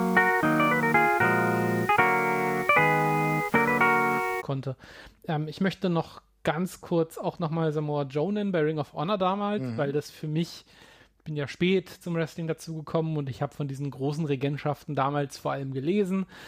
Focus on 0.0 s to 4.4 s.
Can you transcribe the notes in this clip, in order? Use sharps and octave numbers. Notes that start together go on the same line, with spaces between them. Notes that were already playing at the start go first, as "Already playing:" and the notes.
Already playing: F#3 A#3
F#4 A#4
D#3 F#3 A#3 D#4
D5
B4
A#4
F4 G#4
A#2 F3 G#3 F#4 A#4
G#4
D3 F#3 A#3 F#4 A#4
D5
D#3 G#3 B3 G#4 B4
D3 F#3 A#3 A#4
B4
F#4 A#4